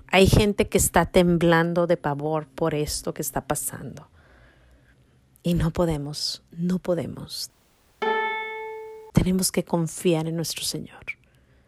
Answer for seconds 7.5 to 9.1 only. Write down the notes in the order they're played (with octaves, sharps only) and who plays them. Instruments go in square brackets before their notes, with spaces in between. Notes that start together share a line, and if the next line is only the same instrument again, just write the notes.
[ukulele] A4